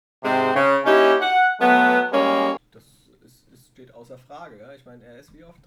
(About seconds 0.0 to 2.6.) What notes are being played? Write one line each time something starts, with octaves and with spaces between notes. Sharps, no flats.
G#2 C3 G#3 C4
C#3
A#3 C#4 D#4 E4 G4
F#5
F#3 A3 B3
G3 G#3 A#3 C#4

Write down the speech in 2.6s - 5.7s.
Das ist, ist, steht außer Frage. Ja. Ich meine, er ist wie oft?